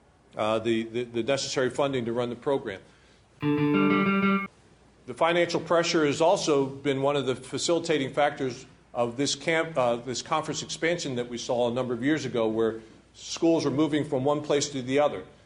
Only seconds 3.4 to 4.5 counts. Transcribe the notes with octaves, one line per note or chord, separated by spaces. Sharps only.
D3
D3
G3
G3
G3
G3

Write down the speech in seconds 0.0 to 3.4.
uh, the, the, the necessary funding to run the program.